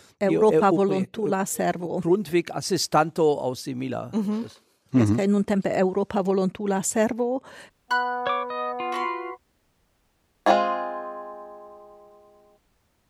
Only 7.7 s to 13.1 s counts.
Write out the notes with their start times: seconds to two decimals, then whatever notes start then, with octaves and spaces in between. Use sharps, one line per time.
7.91 B3 B5 F#6
8.27 C#5 D6
8.50 D#5
8.80 F4
8.92 F#4 B4 C6
10.46 G#3 B3 C4 F4 G#4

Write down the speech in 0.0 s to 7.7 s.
Europa volontula servo. Grundvik assistanto aus simila. Mm -hmm. Mm -hmm. nun tempe Europa volontula servo